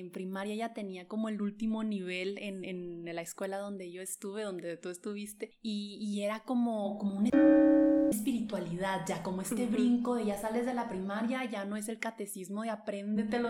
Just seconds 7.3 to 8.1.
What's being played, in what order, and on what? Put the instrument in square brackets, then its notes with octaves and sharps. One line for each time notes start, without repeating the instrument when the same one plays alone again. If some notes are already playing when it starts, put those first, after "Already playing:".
[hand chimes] C4 C#4 D#4 C#5